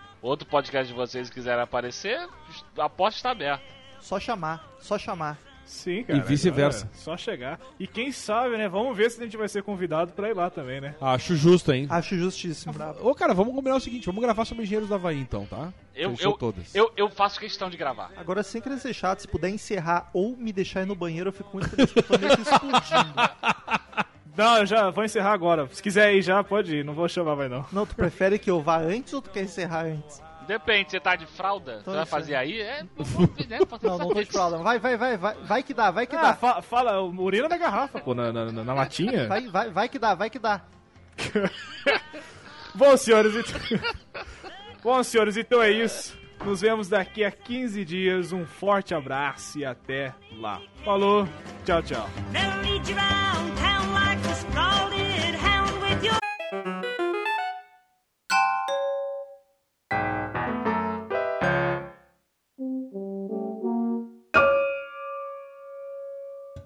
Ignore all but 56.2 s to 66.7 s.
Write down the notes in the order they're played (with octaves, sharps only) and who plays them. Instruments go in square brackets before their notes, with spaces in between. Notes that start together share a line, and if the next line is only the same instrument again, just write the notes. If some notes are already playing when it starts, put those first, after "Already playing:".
[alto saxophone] G#5
E5
G3
F#3
B4
F4
G#4
A5
F#5
[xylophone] G5 A5 C6 F6 F#6
C#5
[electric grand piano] B1 G#2 G5 B6
E2 B2 F#4
A3 B3
F#2 A3 A4 A#5 D6
G4 B4 C5 D#5 E5
C#2 F3 C#5 G6
[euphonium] C4
G3
[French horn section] G3 C#4 G4 [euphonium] A3
[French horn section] A#3 [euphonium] F#4
[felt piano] C#5 D6 F6 D#7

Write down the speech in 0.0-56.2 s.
outro podcast de vocês e quiserem aparecer, a porta está aberta. Só chamar, só chamar. Sim, cara. E vice-versa. é Só chegar. E quem sabe, né? Vamos ver se a gente vai ser convidado pra ir lá também, né? Acho justo, hein? Acho justíssimo, bravo. Ô, cara, vamos combinar o seguinte, vamos gravar sobre engenheiros da Havaí, então, tá? Eu, eu, todas. eu, eu faço questão de gravar. Agora, sem querer ser chato, se puder encerrar ou me deixar ir no banheiro, eu fico muito feliz, tô meio que explodindo. Não, eu já vou encerrar agora. Se quiser ir já, pode ir. Não vou chamar, vai não. Não, tu prefere que eu vá antes ou tu quer encerrar antes? Depende, você tá de fralda? Então você vai fazer aí? É, não né? Não, não tô de fralda. Vai, vai, vai, vai, vai que dá, vai que Ah, dá. fa- fala, urina da garrafa, pô, na, na, na- na latinha. Vai, vai, vai que dá, vai que dá. Bom, senhores, então... Bom, senhores, então é isso. Nos vemos daqui a 15 dias. Um forte abraço e até lá. Falou, tchau, tchau.